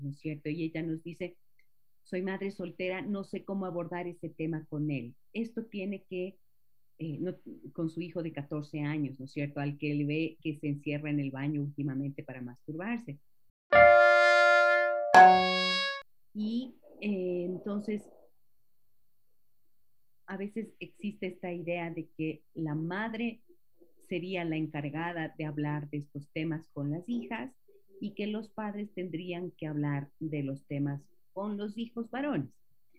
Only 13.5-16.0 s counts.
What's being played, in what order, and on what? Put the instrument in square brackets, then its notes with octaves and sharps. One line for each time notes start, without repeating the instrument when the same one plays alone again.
[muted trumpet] F4 [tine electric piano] D5 F5
[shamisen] F#3 [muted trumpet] C#5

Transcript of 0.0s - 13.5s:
¿no es cierto? Y ella nos dice, soy madre soltera, no sé cómo abordar ese tema con él. Esto tiene que, eh, con su hijo de 14 años, ¿no es cierto? Al que él ve que se encierra en el baño últimamente para masturbarse.